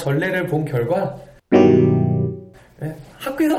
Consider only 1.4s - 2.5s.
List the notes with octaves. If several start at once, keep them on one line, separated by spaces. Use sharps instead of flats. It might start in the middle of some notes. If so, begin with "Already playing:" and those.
G2 B2 D#3 F#3 E4 G4